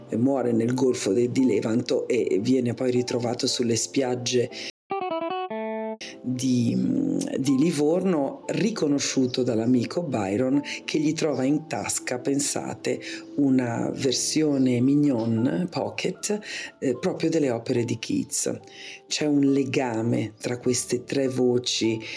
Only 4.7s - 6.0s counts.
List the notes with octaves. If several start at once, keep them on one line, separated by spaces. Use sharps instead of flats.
G4
F#4
E4
E4
F#4
A3